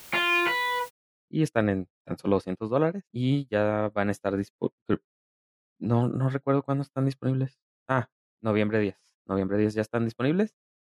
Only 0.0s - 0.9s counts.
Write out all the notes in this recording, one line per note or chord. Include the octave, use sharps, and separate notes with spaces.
F4
B4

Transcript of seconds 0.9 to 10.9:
Y están en tan solo 200 dólares y ya van a estar disponibles. No, no recuerdo cuándo están disponibles. Ah, noviembre 10. Noviembre 10 ya están disponibles.